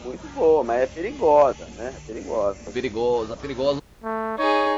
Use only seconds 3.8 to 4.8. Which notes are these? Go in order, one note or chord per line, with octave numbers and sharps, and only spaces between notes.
A3
D#4 G#4 C#5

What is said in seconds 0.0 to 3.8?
Muito boa, mas é perigosa, né? É perigosa. Perigosa, perigosa.